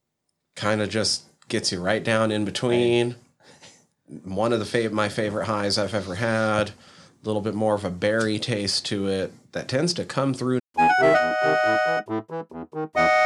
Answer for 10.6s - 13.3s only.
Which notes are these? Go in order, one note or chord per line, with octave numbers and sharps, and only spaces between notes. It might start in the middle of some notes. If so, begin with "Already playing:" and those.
E2 G#5
F#5
C3 D#3 E5
D#5 F#5
E2
C3 D#3
A2
E3
A2
E3
E2
D#3
E2 D#5 F#5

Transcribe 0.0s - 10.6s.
kind of just gets you right down in between. One of the fav- my favorite highs I've ever had. A little bit more of a berry taste to it that tends to come through